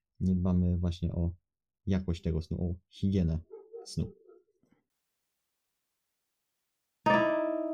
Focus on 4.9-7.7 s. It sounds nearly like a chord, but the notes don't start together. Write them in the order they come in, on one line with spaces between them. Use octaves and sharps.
D#4 D5 E4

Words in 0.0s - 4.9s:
nie dbamy właśnie o jakość tego snu, o higienę snu.